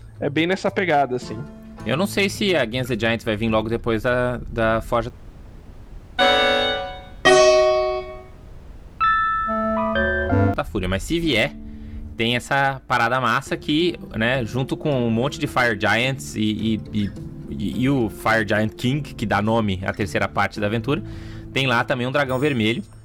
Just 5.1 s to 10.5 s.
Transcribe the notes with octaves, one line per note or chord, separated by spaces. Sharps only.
F2 B3 C4 D4 C#5 F#5
F#4 D#5
E6 A6
A3
B5 D6 D#6
D2 C#5 G6 A6
G2 A3 C4 F5